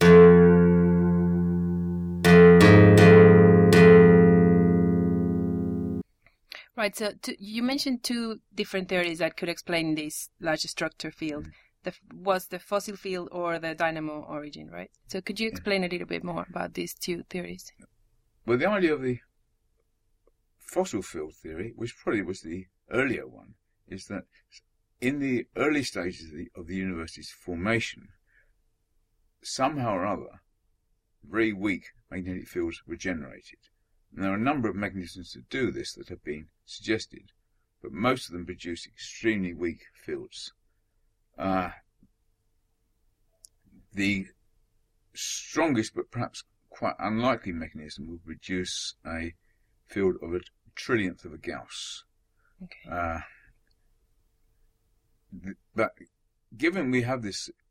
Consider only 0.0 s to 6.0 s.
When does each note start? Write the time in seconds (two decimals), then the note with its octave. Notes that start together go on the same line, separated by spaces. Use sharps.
0.01 F2
2.24 F2
2.61 G#2
2.97 F2
3.73 F2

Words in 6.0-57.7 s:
Right. So to, you mentioned two different theories that could explain this large structure field. The, f- was the fossil field or the dynamo origin, right? So could you explain a little bit more about these two theories? Well, the idea of the fossil field theory, which probably was the earlier one, is that in the early stages of the, of the universe's formation, somehow or other, very weak magnetic fields were generated. And there are a number of mechanisms to do this that have been suggested, but most of them produce extremely weak fields. Uh, the strongest but perhaps quite unlikely mechanism would produce a field of a trillionth of a Gauss. Okay. Uh, but given we have this